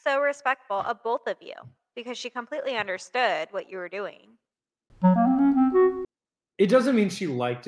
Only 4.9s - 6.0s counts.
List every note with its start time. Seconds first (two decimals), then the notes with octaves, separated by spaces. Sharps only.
5.03 F#3
5.16 A#3
5.27 C4
5.38 C#4
5.56 C4
5.74 F#4